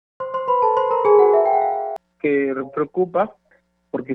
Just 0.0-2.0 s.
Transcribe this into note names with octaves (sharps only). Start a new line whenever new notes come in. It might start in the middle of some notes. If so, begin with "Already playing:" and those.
C5 C6
C5 C6
B4 B5
A4 A5
C5 C6
A#4 A#5
G#4 G#5
F#4 F#5
E5
G5
F#5
F5